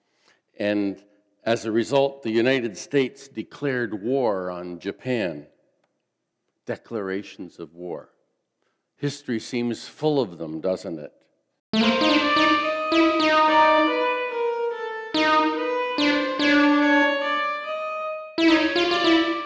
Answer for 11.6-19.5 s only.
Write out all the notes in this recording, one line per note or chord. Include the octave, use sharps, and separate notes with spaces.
A3
A#3 C5
D#4
D4
D5
D#4
D#5
E4
D#4
D5
B4
A#4
A4
D#4 A#4
B4
D4 C5
D4 C#5
C#5
D5
D#5
E4
D#4 C#5
F4
F4 D5
E4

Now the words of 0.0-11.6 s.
And as a result, the United States declared war on Japan. Declarations of war. History seems full of them, doesn't it?